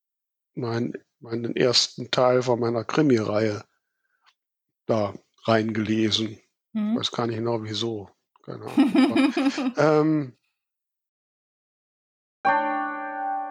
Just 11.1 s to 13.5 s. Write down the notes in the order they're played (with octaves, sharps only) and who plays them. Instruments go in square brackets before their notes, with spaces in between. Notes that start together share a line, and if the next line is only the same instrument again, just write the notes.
[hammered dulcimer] D4 C#5 G5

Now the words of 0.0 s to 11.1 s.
meinen, ersten Teil von meiner Krimi-Reihe da reingelesen. Ich Hm. weiß gar nicht genau wieso. Keine Ahnung. Ähm,